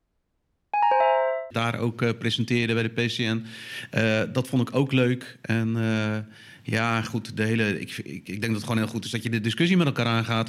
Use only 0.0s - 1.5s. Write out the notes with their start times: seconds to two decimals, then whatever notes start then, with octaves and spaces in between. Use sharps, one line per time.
0.74 G#5
0.82 A#5
0.91 C5
1.00 E5